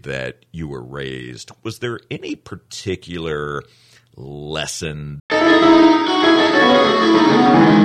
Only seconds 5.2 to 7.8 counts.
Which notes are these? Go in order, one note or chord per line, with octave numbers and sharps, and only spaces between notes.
D#4 A4
E4
D#4 G#4
D#4 E4
D#4
F#4
E4 G#4
D#4 A4
C#4 F#4
B3
C#4
G#4
A3
F#4
E4
A3 D#4
C#3
D#3 B3
C#3
E3 G#3
D#3
G#3